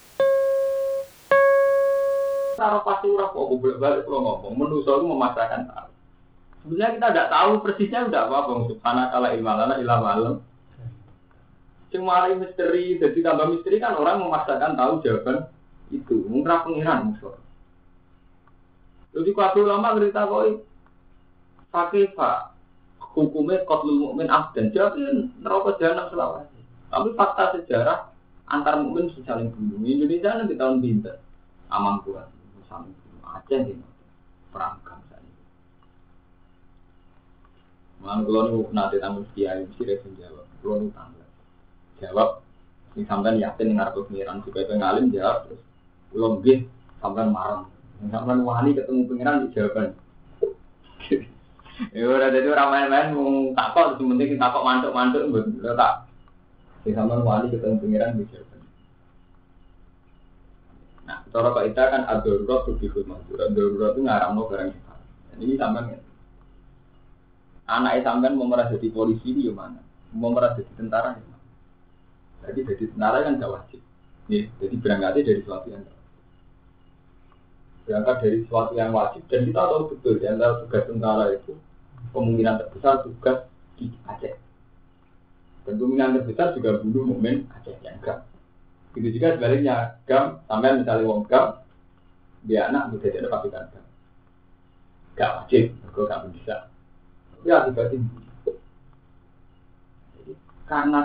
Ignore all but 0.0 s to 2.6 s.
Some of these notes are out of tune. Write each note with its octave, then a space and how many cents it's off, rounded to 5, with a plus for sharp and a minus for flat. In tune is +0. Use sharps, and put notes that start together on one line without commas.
C#5 -35
C#5 -10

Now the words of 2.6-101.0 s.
rarah pasti ora kok balik kalau ngomong. Menurut saya memaksakan tahu. Sebenarnya kita tidak tahu persisnya udah apa bang. Subhanahu taala ilmalana ilah malam. Cuma misteri, jadi tambah misteri kan orang memaksakan tahu jawaban itu. Mungkin pengiran musuh. Jadi kalau ulama cerita koi pakai pak hukumnya kotlul mukmin abdan jadi neraka jahanam selawat. Tapi fakta sejarah antar mukmin saling bunuh. Indonesia nanti tahun bintang aman kuat saling bunuh Aceh ini perang Mana kalau nih nanti tamu kiai mesti dia jawab. Kalau nih tangga jawab. Ini sampai yakin dengan aku pengiran supaya pengalim jawab terus. Belum gih sampai marah. Sampai wani ketemu pengiran di jawaban. Ya udah jadi orang main-main mau takut, penting takut mantuk-mantuk, betul tak. Di sampai wani ketemu pengiran di jawaban. Nah, cara Pak Ita kan ad-darurat tuh bihut mahdur. Ad-darurat itu no barang Ini sampai anak sampean mau merasa jadi polisi di mana? Mau merasa jadi tentara di mana? Jadi jadi tentara kan gak wajib. Ya, jadi berangkatnya dari sesuatu yang berangkat dari sesuatu yang wajib dan kita tahu betul ya antara tugas tentara itu kemungkinan terbesar tugas di Aceh dan kemungkinan terbesar juga bunuh momen Aceh yang gam itu juga sebaliknya gam sampai misalnya wong gam dia anak bisa jadi pasukan gam gak wajib kok gak bisa ya tiba karena